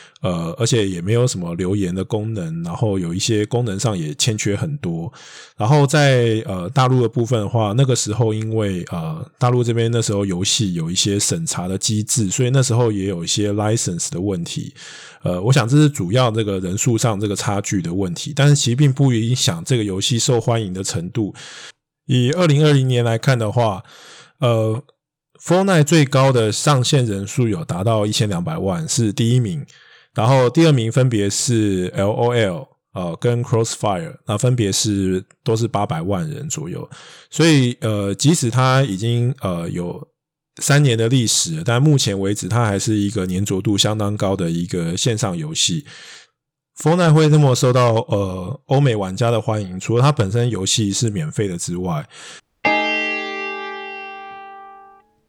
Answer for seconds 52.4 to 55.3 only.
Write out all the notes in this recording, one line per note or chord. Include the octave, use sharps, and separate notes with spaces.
A3 D#4 G4 G#5 C7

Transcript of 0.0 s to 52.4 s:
呃，而且也没有什么留言的功能，然后有一些功能上也欠缺很多。然后在呃大陆的部分的话，那个时候因为呃大陆这边那时候游戏有一些审查的机制，所以那时候也有一些 license 的问题。呃，我想这是主要这个人数上这个差距的问题，但是其实并不影响这个游戏受欢迎的程度。以二零二零年来看的话，呃。Fortnite 最高的上线人数有达到一千两百万，是第一名。然后第二名分别是 LOL 呃跟 Crossfire，那分别是都是八百万人左右。所以呃，即使它已经呃有三年的历史，但目前为止它还是一个粘着度相当高的一个线上游戏。Fortnite 会那么受到呃欧美玩家的欢迎，除了它本身游戏是免费的之外。